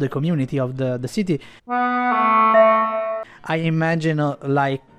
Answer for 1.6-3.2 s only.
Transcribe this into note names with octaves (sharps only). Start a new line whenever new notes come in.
B3
A3
A3 E5